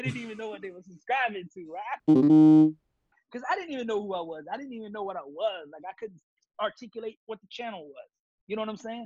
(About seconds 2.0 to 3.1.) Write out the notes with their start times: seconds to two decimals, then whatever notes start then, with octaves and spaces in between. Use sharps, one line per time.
2.08 D#3
2.15 C3
2.22 D3
2.29 D#3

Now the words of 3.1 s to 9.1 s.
Because I didn't even know who I was. I didn't even know what I was. Like I couldn't articulate what the channel was. You know what I'm saying?